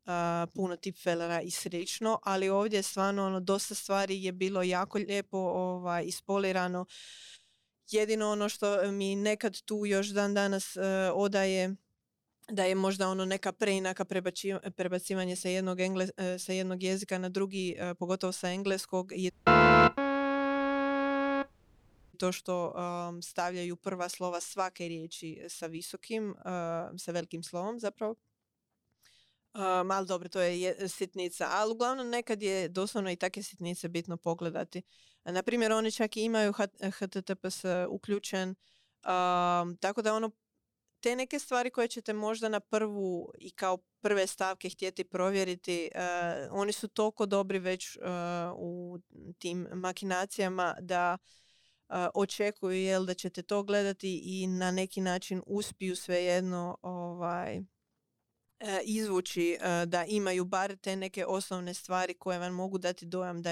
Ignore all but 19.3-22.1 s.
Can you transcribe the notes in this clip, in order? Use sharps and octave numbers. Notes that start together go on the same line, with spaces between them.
D#2 A3 F4 B4 F5 E6
C#4